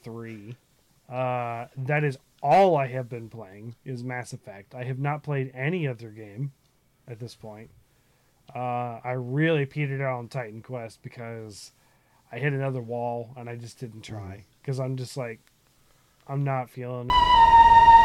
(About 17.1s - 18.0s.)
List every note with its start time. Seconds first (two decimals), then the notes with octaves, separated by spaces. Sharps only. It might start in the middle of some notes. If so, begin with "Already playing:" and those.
Already playing: B5
17.34 A#5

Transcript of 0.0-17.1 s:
3. Uh that is all I have been playing is Mass Effect. I have not played any other game at this point. Uh, I really petered out on Titan Quest because I hit another wall and I just didn't try because I'm just like I'm not feeling